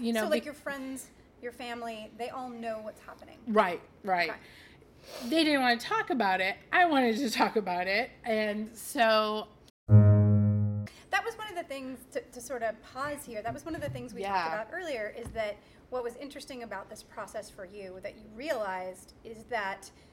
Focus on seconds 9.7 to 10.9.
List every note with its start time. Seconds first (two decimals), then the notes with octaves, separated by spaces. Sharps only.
9.89 G#2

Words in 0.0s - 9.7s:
you know, so like be- your friends, your family, they all know what's happening. Right, right. Okay. They didn't want to talk about it. I wanted to talk about it, and so